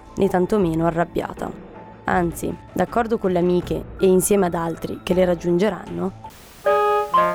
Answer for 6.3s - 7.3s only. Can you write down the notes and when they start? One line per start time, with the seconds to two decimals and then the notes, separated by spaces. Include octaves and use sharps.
6.66 G#4 D5
7.14 F3 D#5 C6